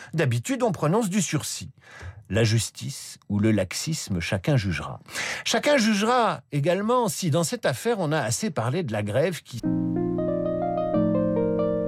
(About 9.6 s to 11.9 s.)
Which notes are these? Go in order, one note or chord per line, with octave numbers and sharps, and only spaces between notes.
A#2 F3 C4 D#4
F4
D#5
D5
D#5
F5
D#5
A2 F3 A3 D#4 D5
C5
A#4
D5